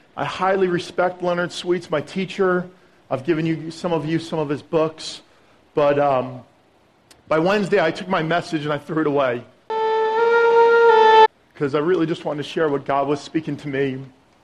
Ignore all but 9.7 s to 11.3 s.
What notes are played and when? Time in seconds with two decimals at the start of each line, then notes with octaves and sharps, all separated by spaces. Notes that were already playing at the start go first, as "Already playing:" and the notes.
Already playing: A4
10.18 A#4
10.54 A#4
10.89 A4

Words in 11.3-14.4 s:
because I really just wanted to share what God was speaking to me